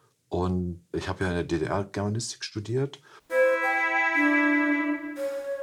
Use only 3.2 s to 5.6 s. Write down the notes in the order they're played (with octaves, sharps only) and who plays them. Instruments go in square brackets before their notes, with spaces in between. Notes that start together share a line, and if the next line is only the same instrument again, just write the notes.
[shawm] E4 [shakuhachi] C5
[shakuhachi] G5
D4
C#5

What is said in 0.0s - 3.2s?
Und ich habe ja in der DDR Germanistik studiert